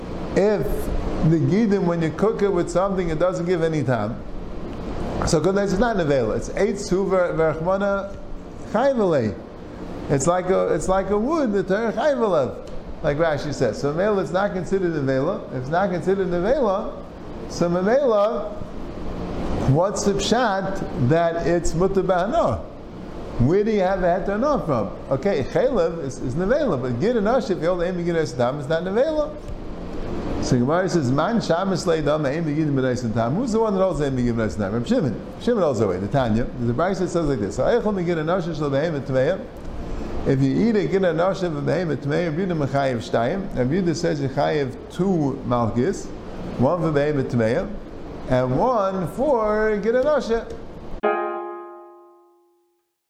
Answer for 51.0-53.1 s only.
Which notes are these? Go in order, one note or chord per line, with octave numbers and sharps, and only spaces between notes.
F4 G#4 D#5 G5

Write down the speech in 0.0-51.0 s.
If the gidim, when you cook it with something, it doesn't give any tam. So kumtais is not nevela. It's eight suver verchmana chayvele. It's like a it's like a wood the terech chayvelev like Rashi says. So Mela is not considered a Vela. If it's not considered a Vela, so Mela, what's the pshat that it's mutter b'hana? Where do you have the no from? Okay, chaylev is, is nevela, but gid and if you hold aim begin tam is not nevela. So Gemara says, "Man shamas leidam aim begin b'nais tam." Who's the one that holds aim begin b'nais tam? Reb Shimon. Shimon holds away. The Tanya. The Brayse says like this: So eichel begin a noshe shel behem tmeya. If you eat a gid a noshe behem tmeya, Yehuda mechayev shtayim. And Yehuda says you chayev two malchis, one for behem tmeya, and one for gid a noshe.